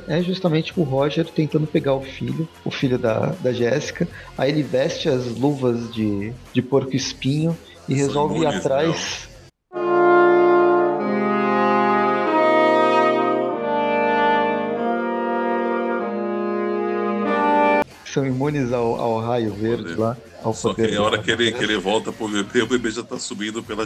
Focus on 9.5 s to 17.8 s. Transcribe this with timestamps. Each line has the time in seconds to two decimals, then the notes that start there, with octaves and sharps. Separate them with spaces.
9.74 D3 G#3 F4
10.99 C3 F3 G#3
12.24 C3 F3 A#3 D#4
13.49 G#2 D#3 A#3 D4
14.74 G2 F3 A#3
15.98 A#2 G#3
17.24 G#2 G3 A#3 D4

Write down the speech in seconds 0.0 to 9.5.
é justamente o Roger tentando pegar o filho, o filho da, da Jéssica. Aí ele veste as luvas de, de porco espinho e resolve ir atrás.